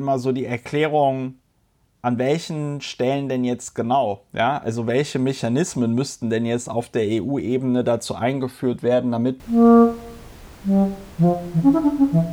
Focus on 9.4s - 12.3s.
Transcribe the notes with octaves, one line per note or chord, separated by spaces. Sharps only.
A#3
G3
E3
F3
E3
C#4
E4
D4
C#4
E3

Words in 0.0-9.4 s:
immer so die Erklärung, an welchen Stellen denn jetzt genau? Ja, also welche Mechanismen müssten denn jetzt auf der EU-Ebene dazu eingeführt werden, damit